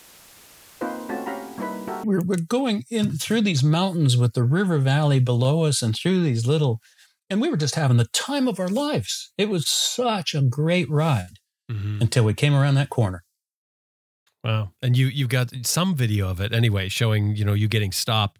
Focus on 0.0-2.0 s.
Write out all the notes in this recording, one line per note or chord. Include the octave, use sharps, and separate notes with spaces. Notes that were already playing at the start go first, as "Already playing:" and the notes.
A#3 C4 D#4 F4 B4 C5
A3 C4 C#4 F4 F#4 A5
C#4 G4 F5 F#5 A#5 B5
G3 A#3 D#4 E4 B4 B5
F#4 G4 A4 A#4 E5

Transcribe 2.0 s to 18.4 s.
We're, we're going in through these mountains with the river valley below us and through these little, and we were just having the time of our lives. It was such a great ride Mm-hmm. until we came around that corner. Wow. And you, you've got some video of it anyway, showing, you know, you getting stopped